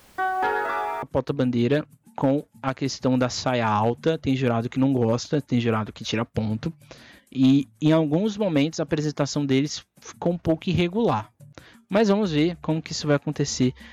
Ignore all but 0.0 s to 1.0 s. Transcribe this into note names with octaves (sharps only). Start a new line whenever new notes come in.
F#4
C#4 G#4 A#4 A#5
E5 D6